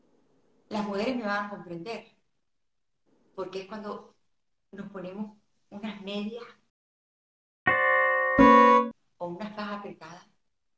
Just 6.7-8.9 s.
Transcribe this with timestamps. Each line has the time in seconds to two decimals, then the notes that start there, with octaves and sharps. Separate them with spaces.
7.67 F#4 C5 D5
8.39 A#3 B3 C#4 B4 C#5